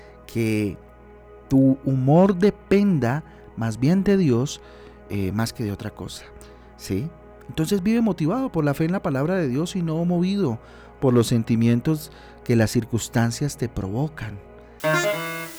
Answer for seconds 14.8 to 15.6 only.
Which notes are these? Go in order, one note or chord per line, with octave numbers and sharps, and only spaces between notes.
D#3
F4
G#3
E3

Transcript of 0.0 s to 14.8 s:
que tu humor dependa más bien de Dios eh, más que de otra cosa. ¿Sí? Entonces vive motivado por la fe en la palabra de Dios y no movido por los sentimientos que las circunstancias te provocan.